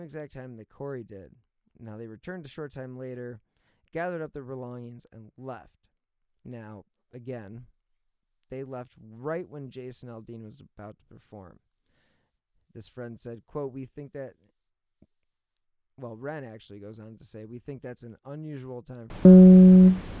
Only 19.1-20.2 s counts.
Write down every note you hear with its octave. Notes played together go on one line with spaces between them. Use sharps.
F#3